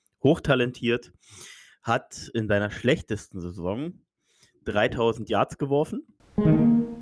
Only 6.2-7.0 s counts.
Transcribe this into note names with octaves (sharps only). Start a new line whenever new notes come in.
G#3
D#3
A3
A#3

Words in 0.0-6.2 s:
hochtalentiert, hat in seiner schlechtesten Saison 3000 Yards geworfen.